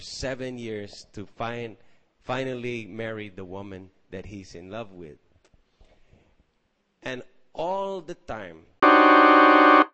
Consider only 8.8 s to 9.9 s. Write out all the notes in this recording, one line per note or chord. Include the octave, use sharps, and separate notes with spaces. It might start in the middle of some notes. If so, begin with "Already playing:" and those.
D4 D#4 F#4 G4 C5 C#5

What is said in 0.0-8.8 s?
seven years to find, finally marry the woman that he's in love with. And all the time